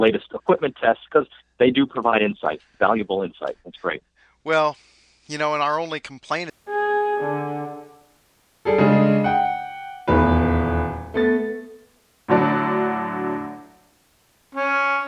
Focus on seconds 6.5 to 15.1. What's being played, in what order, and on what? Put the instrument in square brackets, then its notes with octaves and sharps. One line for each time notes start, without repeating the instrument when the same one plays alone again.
[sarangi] G#4
D3
[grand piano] G3 G#4 A4
C#3 G#3 D4 G#4
F#5 G5
D#1 E2 B4
A3 B3 A6
[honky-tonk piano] A2 D3 F#3 D4
[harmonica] C#4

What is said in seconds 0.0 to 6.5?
latest equipment tests because they do provide insight, valuable insight. That's great. Well, you know, and our only complaint